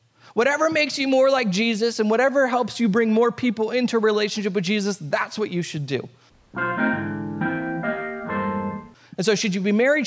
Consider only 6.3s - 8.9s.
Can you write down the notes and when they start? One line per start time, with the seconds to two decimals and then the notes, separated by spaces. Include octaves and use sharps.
6.54 B1 F#2 F4 C5
6.77 A3 C4 D#4 F4 F5 G5
6.92 G#2 D3 E3
7.41 E3 A#3 C4 E4 G5
7.83 A#3 G4 D#5 F5
8.25 E2 G2 G#3 A#3 A4 C5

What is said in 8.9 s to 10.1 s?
And so, should you be married?